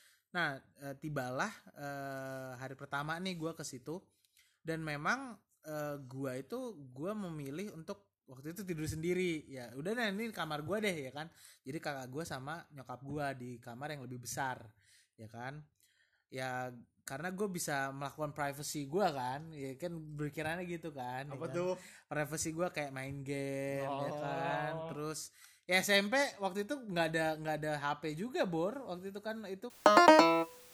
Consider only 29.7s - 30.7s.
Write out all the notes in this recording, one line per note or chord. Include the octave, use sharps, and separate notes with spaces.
G#3
F4
D#4
E3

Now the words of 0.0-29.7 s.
Nah, e, tibalah e, hari pertama nih gua ke situ dan memang e, gua itu gua memilih untuk waktu itu tidur sendiri. Ya, udah nah ini kamar gua deh ya kan. Jadi kakak gua sama nyokap gua di kamar yang lebih besar, ya kan. Ya karena gue bisa melakukan privacy gua kan, ya kan berkiranya gitu kan. ya Apa kan? tuh? privacy gue kayak main game ya Oh. kan terus ya SMP waktu itu nggak ada nggak ada HP juga bor waktu itu kan itu